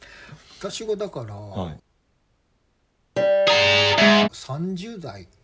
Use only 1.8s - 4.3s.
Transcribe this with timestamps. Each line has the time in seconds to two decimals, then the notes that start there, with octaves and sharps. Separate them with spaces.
3.16 G3
3.47 G#4 A#5
3.98 G#2 G#3 E5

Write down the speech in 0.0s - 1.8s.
私がだから、はい。